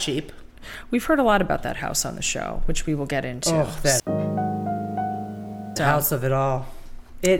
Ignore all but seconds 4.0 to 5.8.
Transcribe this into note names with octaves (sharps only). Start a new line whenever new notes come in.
G#2 D#3 F#3 D#5
F#5
F5
F#5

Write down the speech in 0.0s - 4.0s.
cheap. We've heard a lot about that house on the show, which we will get into. Oh, that